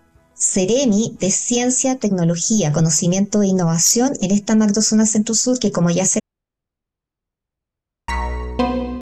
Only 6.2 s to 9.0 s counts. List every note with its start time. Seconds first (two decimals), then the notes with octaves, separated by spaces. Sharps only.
8.08 B1 A#5 C#6 B6
8.59 B3 C5